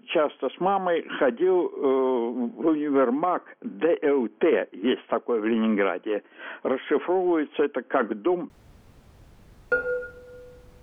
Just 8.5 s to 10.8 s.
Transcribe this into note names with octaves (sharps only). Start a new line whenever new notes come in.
B4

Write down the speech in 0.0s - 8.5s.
часто с мамой ходил э, в универмаг ДЛТ, есть такой в Ленинграде. Расшифровывается это как Дом